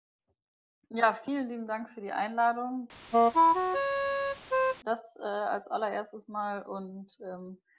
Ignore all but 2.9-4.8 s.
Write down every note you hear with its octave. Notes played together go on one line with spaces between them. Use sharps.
A#3
E4
F#4
C#5
C5